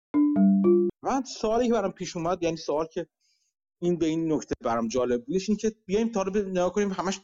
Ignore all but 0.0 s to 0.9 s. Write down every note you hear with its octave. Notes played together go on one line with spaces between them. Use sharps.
D4
G3
F4